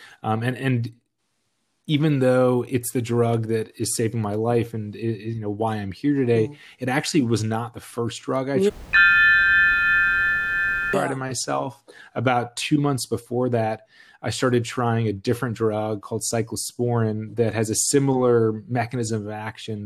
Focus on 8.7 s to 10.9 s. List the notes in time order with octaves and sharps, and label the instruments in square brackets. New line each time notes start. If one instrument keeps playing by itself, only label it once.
[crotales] F6 G6 A6 D#7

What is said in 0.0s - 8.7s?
Um, and and even though it's the drug that is saving my life and you know why I'm here today, mm. it actually was not the first drug I yeah.